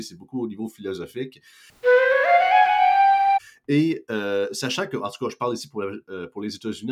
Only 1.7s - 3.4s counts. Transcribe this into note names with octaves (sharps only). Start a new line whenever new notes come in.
B4
C5
C#5
F5
F#5
G#5
F#5
G5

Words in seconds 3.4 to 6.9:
Et euh, sachant que, en tout cas, je parle ici pour, euh, pour les États-Unis